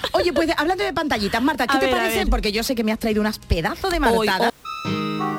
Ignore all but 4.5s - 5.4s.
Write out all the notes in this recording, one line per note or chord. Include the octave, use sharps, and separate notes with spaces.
D#6 E6
D#3 G#3
F#4 G4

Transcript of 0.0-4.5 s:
Oye, pues hablando de pantallitas, Marta, ¿qué A te ver, parece? Porque yo sé que me has traído unas pedazos de martadas.